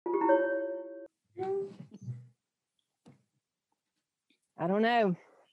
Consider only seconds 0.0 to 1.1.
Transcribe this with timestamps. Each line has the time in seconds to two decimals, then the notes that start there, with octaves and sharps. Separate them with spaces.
0.06 F4
0.14 G4
0.21 E4
0.29 C#5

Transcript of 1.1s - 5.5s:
I don't know.